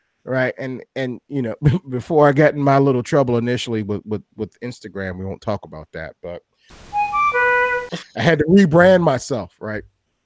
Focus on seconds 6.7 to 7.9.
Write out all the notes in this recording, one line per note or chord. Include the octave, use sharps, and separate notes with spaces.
G#5
D6
B4